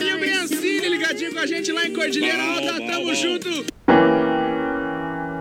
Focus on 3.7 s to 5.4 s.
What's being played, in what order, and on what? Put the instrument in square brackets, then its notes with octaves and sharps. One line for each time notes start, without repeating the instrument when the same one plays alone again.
[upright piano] E3 A#3 C#4 G4 A#4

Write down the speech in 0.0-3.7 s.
Ligadinho com a gente lá em Cordilheira Alta. Tamo junto.